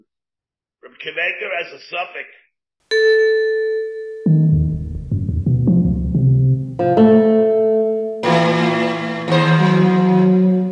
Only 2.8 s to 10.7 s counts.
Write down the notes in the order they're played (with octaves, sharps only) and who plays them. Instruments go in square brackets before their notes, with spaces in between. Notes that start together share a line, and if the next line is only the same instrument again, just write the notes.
[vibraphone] A4
[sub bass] D#3
D#2
D1
F1
F#2
D#2
B2
F3
C#2
C3
[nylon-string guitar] F3
A3
[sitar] A2 E3
D#2 C5
[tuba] F#3